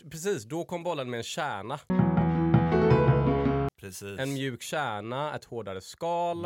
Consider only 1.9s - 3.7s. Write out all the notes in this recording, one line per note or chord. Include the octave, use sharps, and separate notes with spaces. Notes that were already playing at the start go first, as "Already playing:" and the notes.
Already playing: F#3 B3
E2
E2
E3
E2
A3 F#4
A4
C#2 B4
C#2
C#3
C#3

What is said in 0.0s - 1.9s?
precis, då kom bollen med en kärna.